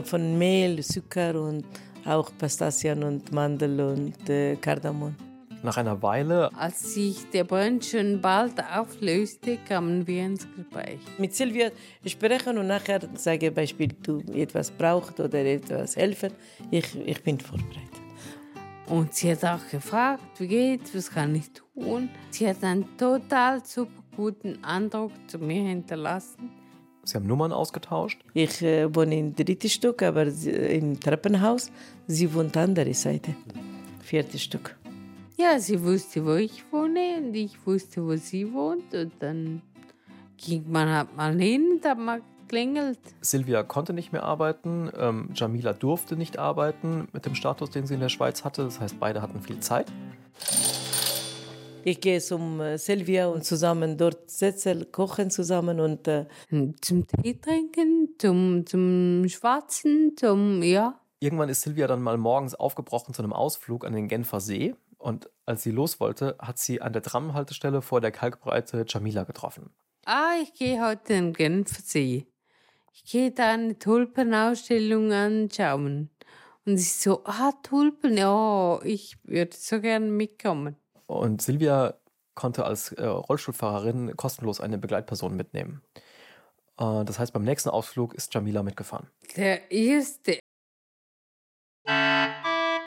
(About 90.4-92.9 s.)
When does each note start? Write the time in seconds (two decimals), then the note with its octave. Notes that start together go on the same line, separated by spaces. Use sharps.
91.87 D3 C#4 E5 A5 B5 G6
92.43 E4 E5 D6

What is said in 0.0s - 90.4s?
von Mehl, Zucker und auch Pistazien und Mandel und äh, Kardamom. Nach einer Weile, Als sich der schon bald auflöste, kamen wir ins Gespräch. Mit Silvia sprechen und nachher sage Beispiel, du etwas brauchst oder etwas helfen. Ich, ich bin vorbereitet. Und sie hat auch gefragt, wie geht's, was kann ich tun? Sie hat einen total super guten Eindruck zu mir hinterlassen. Sie haben Nummern ausgetauscht. Ich äh, wohne im dritten Stück, aber sie, im Treppenhaus. Sie wohnt andere Seite, vierte Stück. Ja, sie wusste, wo ich wohne und ich wusste, wo sie wohnt. Und dann ging man halt mal hin und hat mal geklingelt. Silvia konnte nicht mehr arbeiten, ähm, Jamila durfte nicht arbeiten mit dem Status, den sie in der Schweiz hatte. Das heißt, beide hatten viel Zeit. Ich gehe zum äh, Silvia und zusammen dort sitzen, kochen zusammen und äh, Zum Tee trinken, zum, zum Schwatzen, zum, ja. Irgendwann ist Silvia dann mal morgens aufgebrochen zu einem Ausflug an den Genfer See. Und als sie los wollte, hat sie an der Tramhaltestelle vor der Kalkbreite Jamila getroffen. Ah, ich gehe heute in Genfersee. ich gehe da eine Tulpenausstellung anschauen. Und ich so, ah, Tulpen, ja, ich würde so gerne mitkommen. Und Silvia konnte als äh, Rollstuhlfahrerin kostenlos eine Begleitperson mitnehmen. Äh, das heißt, beim nächsten Ausflug ist Jamila mitgefahren. Der erste